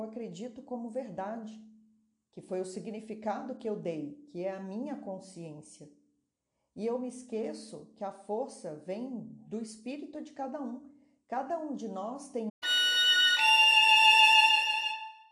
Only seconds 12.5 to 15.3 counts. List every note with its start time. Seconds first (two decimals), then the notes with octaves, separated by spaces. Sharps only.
12.65 F#6 A#6
13.40 A5 F7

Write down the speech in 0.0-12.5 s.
acredito como verdade, que foi o significado que eu dei, que é a minha consciência. E eu me esqueço que a força vem do espírito de cada um. Cada um de nós tem